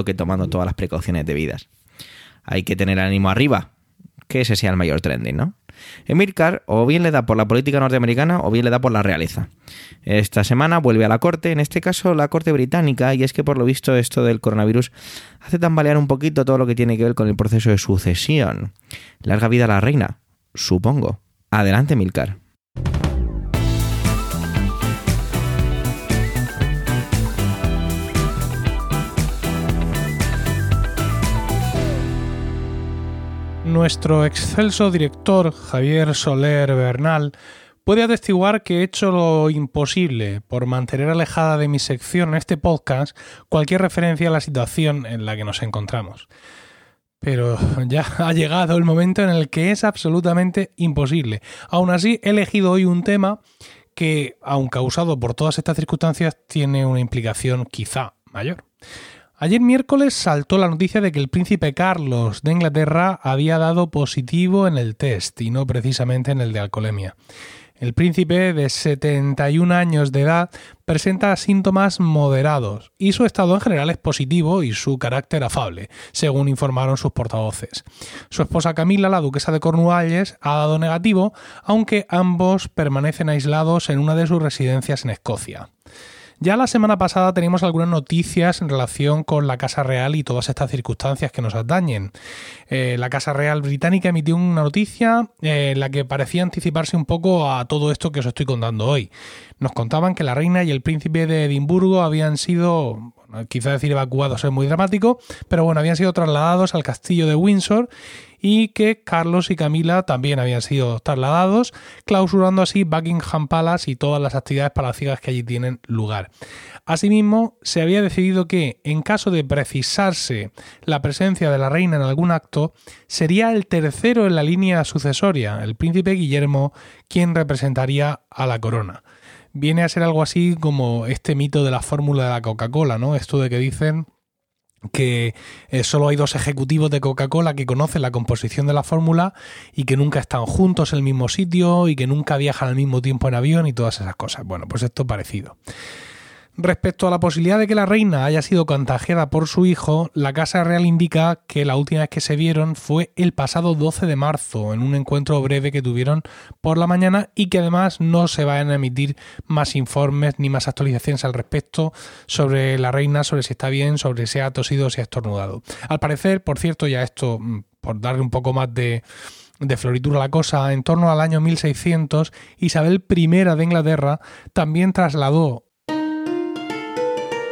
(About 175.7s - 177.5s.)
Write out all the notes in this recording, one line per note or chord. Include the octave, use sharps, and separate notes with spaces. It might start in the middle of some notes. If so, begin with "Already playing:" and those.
D#4
F4
F5
A4
B4
D5
A#4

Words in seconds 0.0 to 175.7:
que tomando todas las precauciones debidas. Hay que tener ánimo arriba, que ese sea el mayor trending, ¿no? Emilcar o bien le da por la política norteamericana o bien le da por la realeza. Esta semana vuelve a la corte, en este caso la corte británica, y es que por lo visto esto del coronavirus hace tambalear un poquito todo lo que tiene que ver con el proceso de sucesión. Larga vida a la reina, supongo. Adelante, Milcar. Nuestro excelso director Javier Soler Bernal puede atestiguar que he hecho lo imposible por mantener alejada de mi sección en este podcast cualquier referencia a la situación en la que nos encontramos. Pero ya ha llegado el momento en el que es absolutamente imposible. Aún así, he elegido hoy un tema que, aun causado por todas estas circunstancias, tiene una implicación quizá mayor. Ayer miércoles saltó la noticia de que el príncipe Carlos de Inglaterra había dado positivo en el test y no precisamente en el de alcoholemia. El príncipe de 71 años de edad presenta síntomas moderados y su estado en general es positivo y su carácter afable, según informaron sus portavoces. Su esposa Camila, la duquesa de Cornualles, ha dado negativo, aunque ambos permanecen aislados en una de sus residencias en Escocia. Ya la semana pasada teníamos algunas noticias en relación con la Casa Real y todas estas circunstancias que nos atañen. Eh, la Casa Real británica emitió una noticia eh, en la que parecía anticiparse un poco a todo esto que os estoy contando hoy. Nos contaban que la reina y el príncipe de Edimburgo habían sido, quizá decir evacuados es muy dramático, pero bueno, habían sido trasladados al castillo de Windsor y que Carlos y Camila también habían sido trasladados, clausurando así Buckingham Palace y todas las actividades palaciegas que allí tienen lugar. Asimismo, se había decidido que, en caso de precisarse la presencia de la reina en algún acto, sería el tercero en la línea sucesoria, el príncipe Guillermo, quien representaría a la corona viene a ser algo así como este mito de la fórmula de la Coca-Cola, ¿no? Esto de que dicen que eh, solo hay dos ejecutivos de Coca-Cola que conocen la composición de la fórmula y que nunca están juntos en el mismo sitio y que nunca viajan al mismo tiempo en avión y todas esas cosas. Bueno, pues esto parecido. Respecto a la posibilidad de que la reina haya sido contagiada por su hijo, la Casa Real indica que la última vez que se vieron fue el pasado 12 de marzo, en un encuentro breve que tuvieron por la mañana y que además no se van a emitir más informes ni más actualizaciones al respecto sobre la reina, sobre si está bien, sobre si ha tosido o si ha estornudado. Al parecer, por cierto, ya esto, mm, por darle un poco más de floritura la cosa, en torno al año 1600, Isabel I de Inglaterra también trasladó